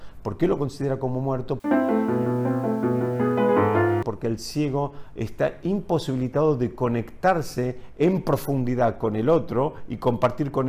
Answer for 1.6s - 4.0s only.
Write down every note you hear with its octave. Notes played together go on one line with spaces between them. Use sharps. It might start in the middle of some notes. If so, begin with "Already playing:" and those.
D4
C4 E4
A3
B2
B2
C4
A3
B2
B2
B3 G#4
G#3 B4
G#4
G#2 A4
G#2 F4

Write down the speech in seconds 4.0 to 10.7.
Porque el ciego está imposibilitado de conectarse en profundidad con el otro y compartir con